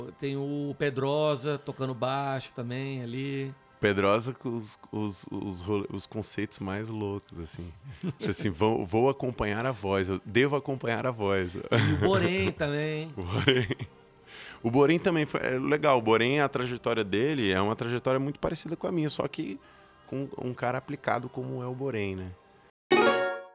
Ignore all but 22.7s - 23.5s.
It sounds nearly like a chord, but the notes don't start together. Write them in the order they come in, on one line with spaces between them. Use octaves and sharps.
F#4 G#4 A#4 C#5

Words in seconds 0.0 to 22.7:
Tem o- o Pedrosa tocando baixo também ali. Pedrosa com os, os, os, os conceitos mais loucos, assim. Tipo assim, vou, vou acompanhar a voz, eu devo acompanhar a voz. E o Borém também. O Borém. O Borém também foi é legal. O Borém, a trajetória dele é uma trajetória muito parecida com a minha, só que com um cara aplicado como é o Borém, né?